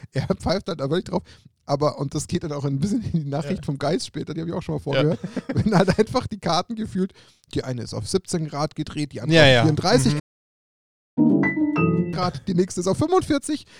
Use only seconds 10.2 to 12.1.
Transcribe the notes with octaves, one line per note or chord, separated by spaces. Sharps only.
D#3 A#3 B3 D4 D#4
D3 G3 C#4 E4
B6
D4 D#4
B1 F#2 E3 A4 D#6 E7
F3